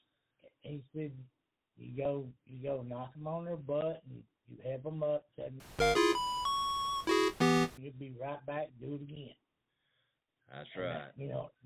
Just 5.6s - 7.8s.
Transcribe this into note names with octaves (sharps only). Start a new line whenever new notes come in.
G#1 A#4 F5
E4 F4 G#4
B5
C#6
E4 F#4 G#4
E3 B3 G4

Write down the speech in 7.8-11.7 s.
you'll be right back, do it again. That's And right. that- You know,